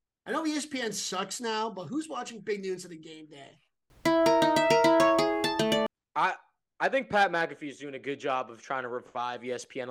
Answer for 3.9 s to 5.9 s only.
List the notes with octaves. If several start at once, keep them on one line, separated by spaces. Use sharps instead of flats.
E4
A#4
D#4
E5
A#4
E4
C#5
G#4
A5
A3
D5